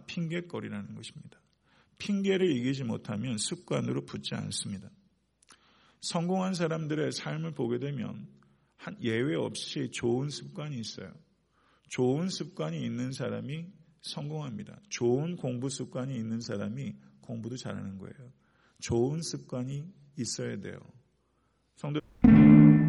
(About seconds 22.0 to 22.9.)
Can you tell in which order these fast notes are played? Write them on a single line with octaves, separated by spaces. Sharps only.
B3 A3 D#3 D4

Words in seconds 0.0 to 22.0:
핑계거리라는 것입니다. 핑계를 이기지 못하면 습관으로 붙지 않습니다. 성공한 사람들의 삶을 보게 되면 한 예외 없이 좋은 습관이 있어요. 좋은 습관이 있는 사람이 성공합니다. 좋은 공부 습관이 있는 사람이 공부도 잘하는 거예요. 좋은 습관이 있어야 돼요. 성도